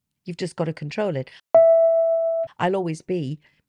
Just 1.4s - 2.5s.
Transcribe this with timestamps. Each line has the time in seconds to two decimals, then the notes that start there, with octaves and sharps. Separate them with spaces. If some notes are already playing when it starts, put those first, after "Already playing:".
1.55 E5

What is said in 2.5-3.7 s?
I'll always be